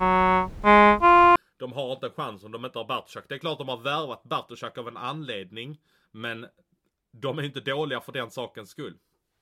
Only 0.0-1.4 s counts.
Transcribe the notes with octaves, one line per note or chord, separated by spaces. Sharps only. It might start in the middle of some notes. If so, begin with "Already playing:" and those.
Already playing: F#3
G#3
F4